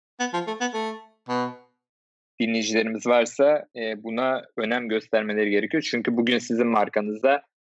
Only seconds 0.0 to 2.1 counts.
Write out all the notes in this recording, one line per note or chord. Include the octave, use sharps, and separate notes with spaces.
B3
F3
A3
B3
A3
B2